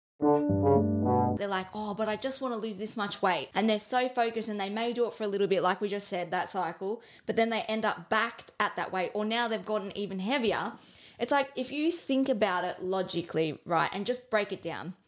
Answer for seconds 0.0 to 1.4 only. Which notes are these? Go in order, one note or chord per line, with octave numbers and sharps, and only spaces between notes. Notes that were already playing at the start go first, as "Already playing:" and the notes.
D3 D4
G2
C#3
A3
B2 D4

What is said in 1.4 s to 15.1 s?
They're like, "Oh, but I just want to lose this much weight." And they're so focused and they may do it for a little bit like we just said that cycle, but then they end up back at that weight or now they've gotten even heavier. It's like if you think about it logically, right, and just break it down.